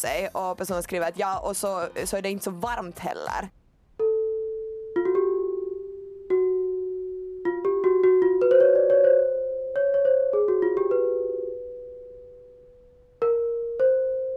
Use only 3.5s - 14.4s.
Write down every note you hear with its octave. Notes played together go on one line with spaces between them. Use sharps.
A4
F4
F#4
G4
F#4
F4
G4
F#4
F#4
F4
B4
C5
C#5
D5
C#5
C5
C#5
C#5
C5
G#4
F#4
F4
G4
B4
A#4
C5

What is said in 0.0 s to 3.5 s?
sig. Och personen skriver att ja, och så, så är det inte så varmt heller.